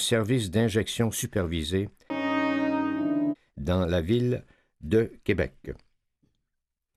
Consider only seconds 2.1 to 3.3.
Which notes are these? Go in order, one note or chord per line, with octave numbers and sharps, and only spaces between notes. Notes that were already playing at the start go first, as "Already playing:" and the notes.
Already playing: G2 D#3 C#4 D#4
D2 C#3 E3 D4 E4